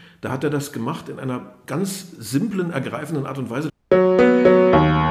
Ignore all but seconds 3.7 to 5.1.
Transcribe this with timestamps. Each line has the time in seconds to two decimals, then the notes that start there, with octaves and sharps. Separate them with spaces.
3.91 F#3
4.19 B3
4.45 F#3
4.73 D#2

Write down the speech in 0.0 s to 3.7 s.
da hat er das gemacht in einer ganz simplen, ergreifenden Art und Weise.